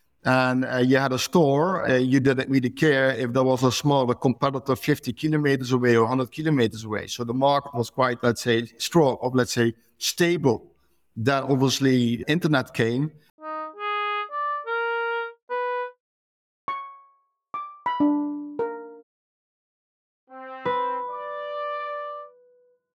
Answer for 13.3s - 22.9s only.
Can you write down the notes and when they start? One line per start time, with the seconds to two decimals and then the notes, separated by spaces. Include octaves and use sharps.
13.41 D#4
13.76 G#4
14.31 D5
14.66 A#4
15.50 B4
16.68 C#6
17.54 D6
17.86 B5
18.00 D4
18.59 A#4
20.29 C4
20.65 B4
21.08 D5